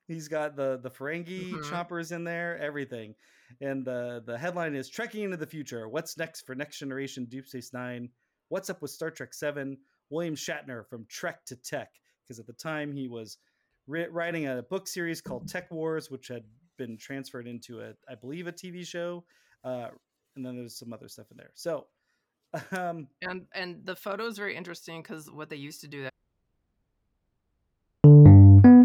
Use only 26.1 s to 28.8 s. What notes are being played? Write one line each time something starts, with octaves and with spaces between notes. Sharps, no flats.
D3
G2
B3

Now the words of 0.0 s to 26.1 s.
He's got the the Ferengi Mhm. choppers in there, everything. And the the headline is "Trekking into the Future: What's next for Next Generation Deep Space Nine? What's up with Star Trek Seven? William Shatner from Trek to Tech, because at the time he was ri- writing a book series called Tech Wars, which had been transferred into a, I believe, a TV show. Uh, and then there's some other stuff in there. So, um, And and the photo is very interesting because what they used to do, I